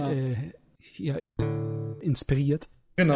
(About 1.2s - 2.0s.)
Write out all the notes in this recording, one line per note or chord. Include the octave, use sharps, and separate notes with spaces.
A2 D3